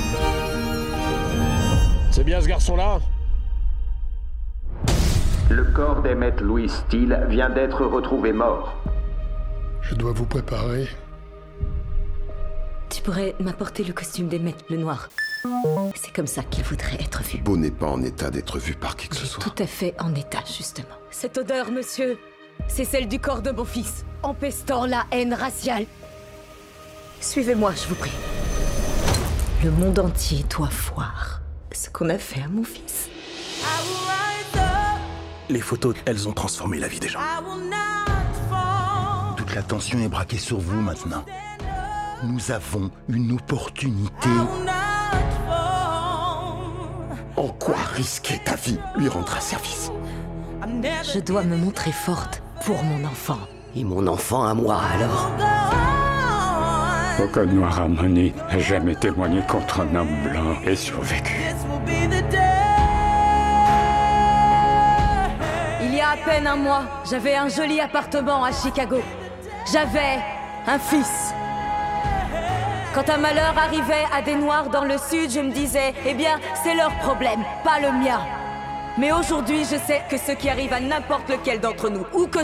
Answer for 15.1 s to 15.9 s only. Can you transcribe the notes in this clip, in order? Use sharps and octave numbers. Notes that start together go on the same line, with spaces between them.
A6
B3
D#3
G3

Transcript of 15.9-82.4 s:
C'est comme ça qu'il voudrait être vu. Beau n'est pas en état d'être vu par qui que ce soit. Tout à fait en état, justement. Cette odeur, monsieur, c'est celle du corps de mon fils, empestant la haine raciale. Suivez-moi, je vous prie. Le monde entier doit voir ce qu'on a fait à mon fils. Les photos, elles ont transformé la vie des gens. Toute l'attention est braquée sur vous maintenant. Nous avons une opportunité. En quoi risquer ta vie lui rendra service? Je dois me montrer forte pour mon enfant. Et mon enfant à moi alors? Aucun noir harmonie n'a jamais témoigné contre un homme blanc et survécu. Il y a à peine un mois, j'avais un joli appartement à Chicago. J'avais un fils. Quand un malheur arrivait à des Noirs dans le Sud, je me disais, eh bien, c'est leur problème, pas le mien. Mais aujourd'hui, je sais que ce qui arrive à n'importe lequel d'entre nous, où que